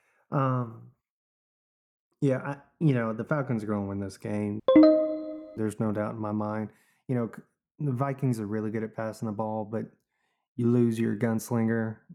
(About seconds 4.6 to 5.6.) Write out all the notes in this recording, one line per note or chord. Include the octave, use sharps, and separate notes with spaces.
C5
D#4
D#5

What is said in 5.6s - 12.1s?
There's no doubt in my mind. You know, the Vikings are really good at passing the ball, but you lose your gunslinger.